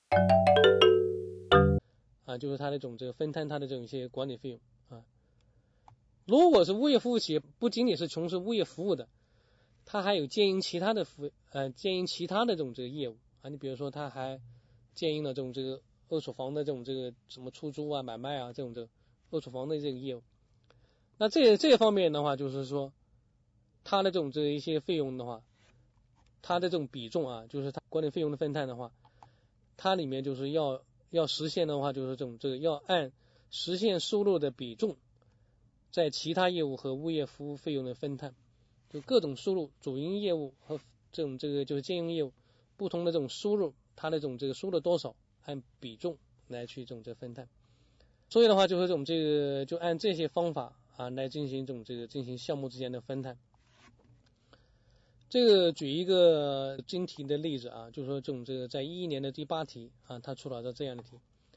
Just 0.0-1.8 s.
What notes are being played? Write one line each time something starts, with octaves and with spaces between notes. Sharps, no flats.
G2 F#3 D5 F#5
E5 G5
D5 F#5
A4
G4 B4
F#4 A4
E2 D3 G3 G4 B4